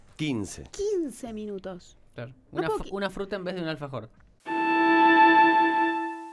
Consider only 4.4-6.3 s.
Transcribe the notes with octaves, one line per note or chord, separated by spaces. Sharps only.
E4 A5